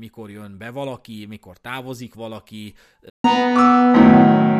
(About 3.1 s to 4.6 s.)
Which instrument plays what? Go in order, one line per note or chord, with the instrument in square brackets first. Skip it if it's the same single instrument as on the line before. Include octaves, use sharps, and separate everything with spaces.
[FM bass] B3 [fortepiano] A#5
[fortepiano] D6 E6
F#2 A2 D#3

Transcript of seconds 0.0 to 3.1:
mikor jön be valaki, mikor távozik valaki,